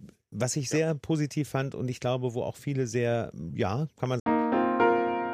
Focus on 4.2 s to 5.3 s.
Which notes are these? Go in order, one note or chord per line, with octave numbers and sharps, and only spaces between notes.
A#3 D#4
C4 F4
F4 A#4